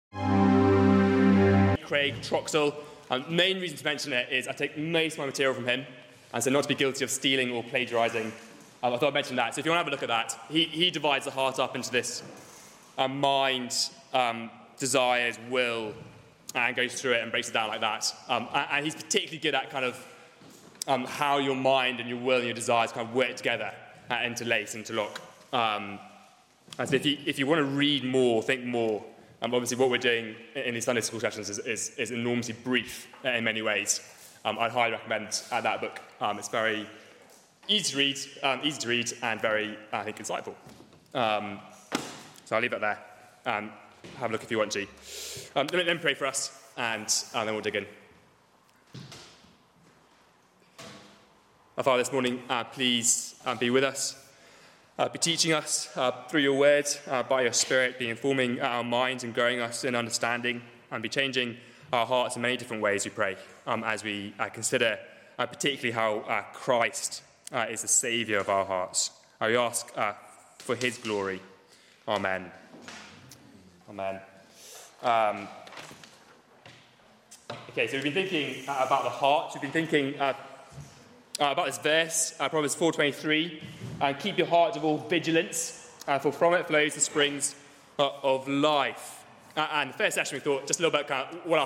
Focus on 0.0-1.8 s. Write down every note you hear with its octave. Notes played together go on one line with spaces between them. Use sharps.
G2 G3 C4 G#5 C6
F5 G#5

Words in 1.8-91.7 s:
Craig Troxel. Um, main reason to mention it is I take most of my material from him, and so not to be guilty of stealing or plagiarizing. Um, I thought I'd mention that. So if you want to have a look at that, he, he divides the heart up into this um, mind, um, desires, will, and goes through it and breaks it down like that. Um, and, he's particularly good at kind of um, how your mind and your will and your desires kind of work together and interlace, interlock. Um, and so if you, if you want to read more, think more, um, obviously what we're doing in these Sunday school sessions is, is, is enormously brief in many ways. Um, I'd highly recommend uh, that book. Um, it's very easy to read, um, easy to read, and very, I think, insightful. so I'll leave it there. have a look if you want to. let, me, let me pray for us, and uh, then we'll dig in. Our Father, this morning, uh, please uh, be with us, uh, be teaching us uh, through your word, uh, by your Spirit, be informing our minds and growing us in understanding, and be changing our hearts in many different ways, we pray, um, as we uh, consider particularly how Christ is the Saviour of our hearts. we ask for his glory. Amen. Amen. Um, okay, so we've been thinking about the heart. We've been thinking uh, about this verse, uh, Proverbs 4.23. Uh, keep your heart of all vigilance, uh, for from it flows the springs uh, of life. Uh, and the first session we thought just a little bit kind of what our